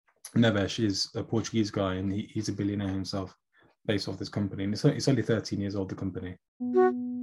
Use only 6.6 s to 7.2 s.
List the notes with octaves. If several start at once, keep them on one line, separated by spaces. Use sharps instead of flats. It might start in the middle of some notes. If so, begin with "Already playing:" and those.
Already playing: B3
F#4